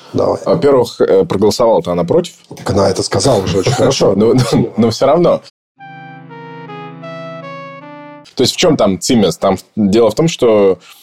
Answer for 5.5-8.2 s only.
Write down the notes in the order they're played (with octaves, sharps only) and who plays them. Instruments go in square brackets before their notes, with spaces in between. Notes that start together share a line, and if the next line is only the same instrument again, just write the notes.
[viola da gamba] C#3 E3 C4 [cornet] G5
[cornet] A#4
G#4
E5
C#5
D4